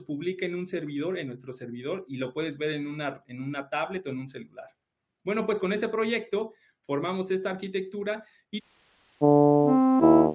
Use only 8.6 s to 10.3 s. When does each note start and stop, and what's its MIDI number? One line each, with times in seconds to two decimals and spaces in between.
9.22 9.72 50
9.63 10.01 60
10.01 10.28 39
10.01 10.23 64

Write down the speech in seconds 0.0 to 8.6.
publica en un servidor, en nuestro servidor, y lo puedes ver en una, en una tablet o en un celular. Bueno, pues con este proyecto formamos esta arquitectura y